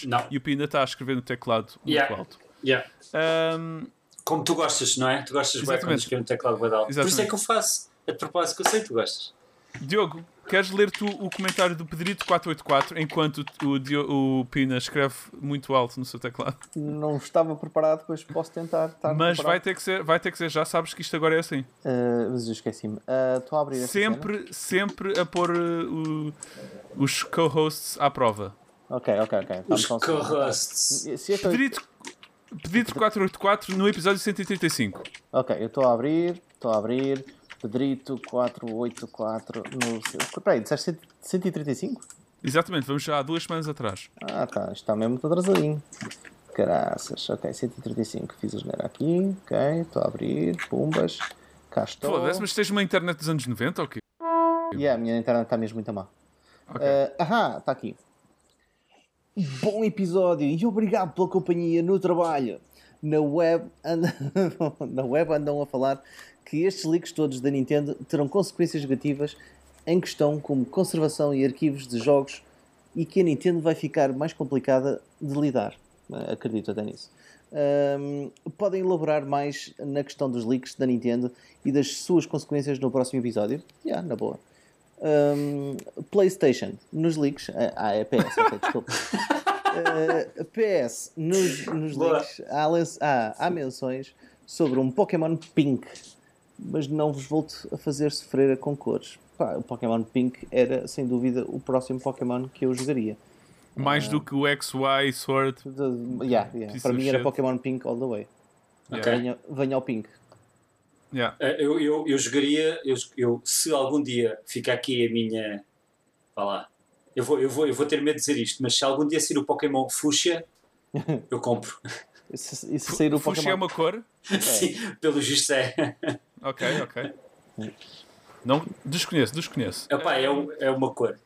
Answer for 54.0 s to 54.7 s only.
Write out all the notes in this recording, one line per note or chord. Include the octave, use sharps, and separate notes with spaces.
E4